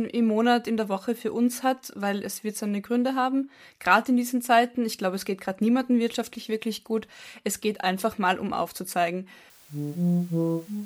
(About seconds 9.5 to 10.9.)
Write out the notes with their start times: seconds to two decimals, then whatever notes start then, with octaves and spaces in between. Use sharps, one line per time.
9.70 D3
9.94 F3
10.29 E3
10.67 G#3